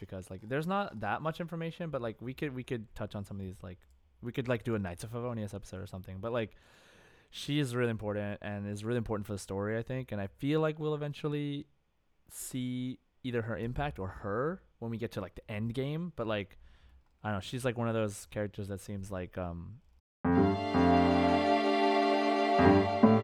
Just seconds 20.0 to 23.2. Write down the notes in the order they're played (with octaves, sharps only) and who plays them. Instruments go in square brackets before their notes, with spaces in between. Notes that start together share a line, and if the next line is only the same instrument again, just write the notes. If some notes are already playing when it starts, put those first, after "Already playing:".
[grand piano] F2
[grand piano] G2 [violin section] A3 D4 G4 F5
[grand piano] F2
F2
G2
A2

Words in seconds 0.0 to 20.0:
because like there's not that much information, but like we could we could touch on some of these. Like we could like do a Knights of Favonius episode or something. But like she is really important and is really important for the story, I think. And I feel like we'll eventually see either her impact or her when we get to like the end game. But like I don't know, she's like one of those characters that seems like um